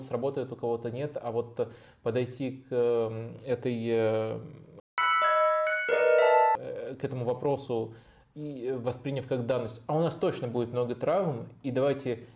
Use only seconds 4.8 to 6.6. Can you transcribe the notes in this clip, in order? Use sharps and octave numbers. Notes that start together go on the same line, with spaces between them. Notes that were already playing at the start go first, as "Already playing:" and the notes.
B5 E6 F#6 B6 C#7
D#5 E6 G#6
F#6 C#7
A#4 B4 D5 D#5
E5 A5